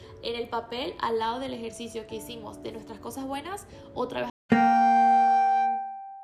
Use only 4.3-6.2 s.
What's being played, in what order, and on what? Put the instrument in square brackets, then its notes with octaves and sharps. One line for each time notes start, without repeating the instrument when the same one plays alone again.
[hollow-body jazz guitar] A#3 [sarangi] G5